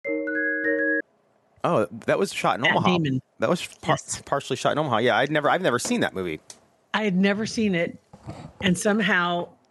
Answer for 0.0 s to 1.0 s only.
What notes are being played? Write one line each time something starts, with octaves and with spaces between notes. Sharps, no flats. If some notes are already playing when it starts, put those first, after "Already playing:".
D#4 A#4 C#5 C7
F#6
G#6
D#4 A#4 C#5 A#6
G#6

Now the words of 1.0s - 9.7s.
Oh, that was shot in Matt Omaha. Damon. That was par- Yes. partially shot in Omaha. Yeah, I'd never, I've never seen that movie. I had never seen it, and somehow